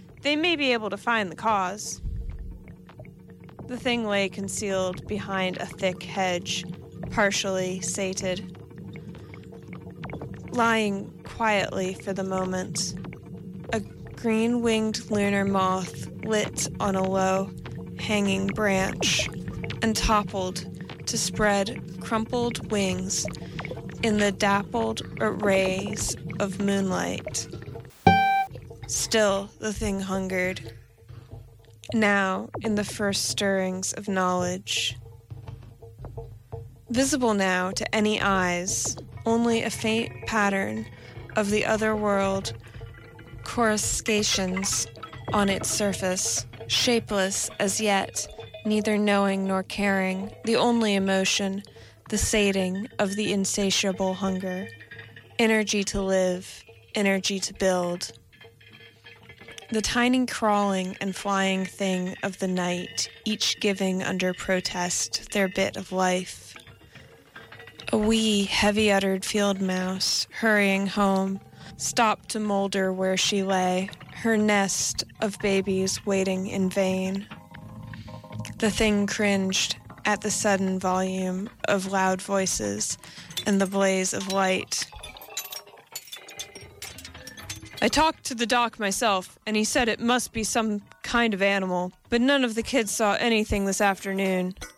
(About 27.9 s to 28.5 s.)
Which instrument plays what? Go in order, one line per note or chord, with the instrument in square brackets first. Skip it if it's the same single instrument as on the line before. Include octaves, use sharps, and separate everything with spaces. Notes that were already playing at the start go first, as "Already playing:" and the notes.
[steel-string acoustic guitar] G5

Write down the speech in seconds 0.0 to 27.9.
They may be able to find the cause. The thing lay concealed behind a thick hedge, partially sated. Lying quietly for the moment, a green winged lunar moth lit on a low, hanging branch and toppled to spread crumpled wings in the dappled rays of moonlight.